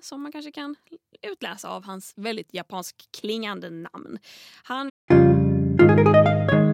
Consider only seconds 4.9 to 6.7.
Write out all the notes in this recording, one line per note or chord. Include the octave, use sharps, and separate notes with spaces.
F2 C#3 G3 F4
G#2 D#3 G#3 F4
G#4
A#4
G#4
D#5
F5
C#5
D#3 G#3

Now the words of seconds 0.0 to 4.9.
som man kanske kan utläsa av hans väldigt japansk klingande namn. Han